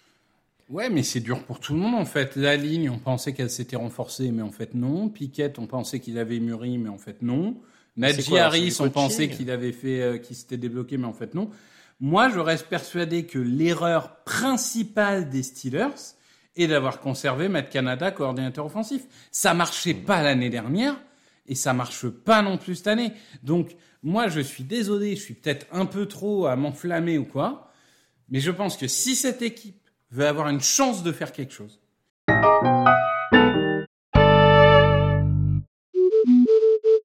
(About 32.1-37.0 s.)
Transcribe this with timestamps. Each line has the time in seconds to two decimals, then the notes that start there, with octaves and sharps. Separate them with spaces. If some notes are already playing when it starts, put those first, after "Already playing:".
32.28 A1 A#6
32.43 G#4 D#5 A#5 D6
32.61 B2 C5 G5
32.86 E5 F#5 D#6 F#6
33.32 B1 G#3 B3 A4 A6 F7
33.54 D#3 G3
34.15 G1 A4 D5
35.95 F#4
36.11 A4
36.26 B3
36.47 A4
36.61 A4
36.84 A4